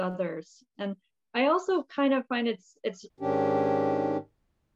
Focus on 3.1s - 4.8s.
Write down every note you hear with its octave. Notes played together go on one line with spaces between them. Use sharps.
G#2 D#3 C#4 D4 G4